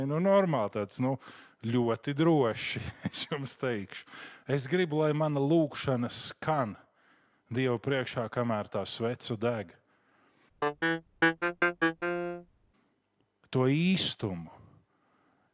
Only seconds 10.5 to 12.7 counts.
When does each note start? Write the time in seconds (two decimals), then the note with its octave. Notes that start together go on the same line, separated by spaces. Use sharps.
10.62 D3
10.82 E3
11.22 E3
11.42 F3
11.62 F3
11.81 E3
12.02 F3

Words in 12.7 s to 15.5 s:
To īstumu.